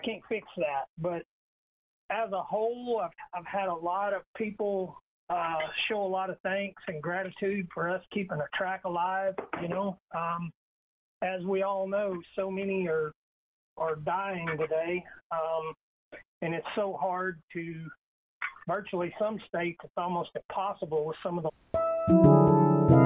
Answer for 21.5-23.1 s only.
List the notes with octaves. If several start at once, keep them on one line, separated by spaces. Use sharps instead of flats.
E5
F3 F#3 E4
D3 D4 G#4
A4
C3 E4 B4 D#5 F5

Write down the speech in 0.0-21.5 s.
can't fix that. But as a whole, I've I've had a lot of people uh, show a lot of thanks and gratitude for us keeping the track alive. You know, um, as we all know, so many are are dying today, um, and it's so hard to virtually some states it's almost impossible with some of the